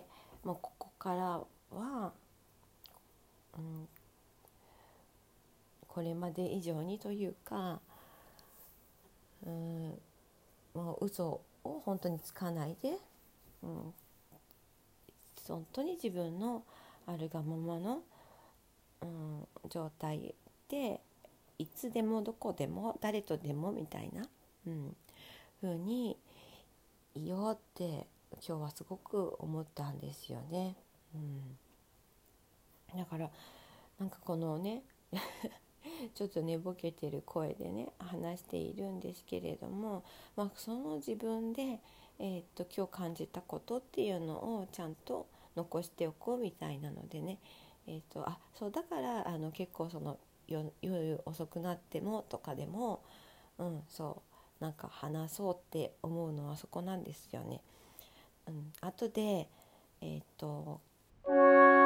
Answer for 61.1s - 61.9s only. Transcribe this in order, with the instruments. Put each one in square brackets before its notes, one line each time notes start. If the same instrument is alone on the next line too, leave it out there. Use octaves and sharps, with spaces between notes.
[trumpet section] C#4 F#4 C#5